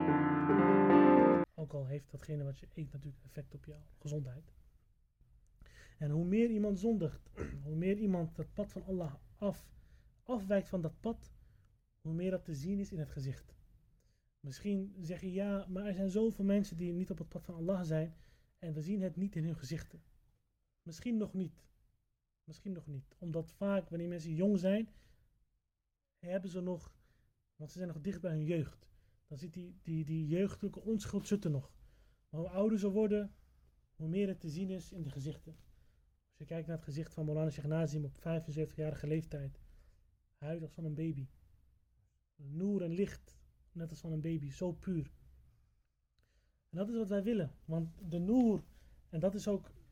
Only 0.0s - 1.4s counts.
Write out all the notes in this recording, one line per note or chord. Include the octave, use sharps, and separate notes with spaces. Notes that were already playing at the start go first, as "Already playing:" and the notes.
Already playing: F2 D#3
D3
D3 G3
F3
G3
F3 D4
C4
A#3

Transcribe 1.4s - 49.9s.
Ook al heeft datgene wat je eet natuurlijk effect op jouw gezondheid. En hoe meer iemand zondigt, hoe meer iemand dat pad van Allah af, afwijkt van dat pad, hoe meer dat te zien is in het gezicht. Misschien zeg je ja, maar er zijn zoveel mensen die niet op het pad van Allah zijn en we zien het niet in hun gezichten. Misschien nog niet. Misschien nog niet. Omdat vaak wanneer mensen jong zijn, hebben ze nog, want ze zijn nog dicht bij hun jeugd. Dan zit die, die, die jeugdelijke onschuld zit er nog. Maar hoe ouder ze worden, hoe meer het te zien is in de gezichten. Als je kijkt naar het gezicht van Molana Sheikh op 75-jarige leeftijd. Huid als van een baby. Noer en licht, net als van een baby, zo puur. En dat is wat wij willen. Want de noer, en dat is ook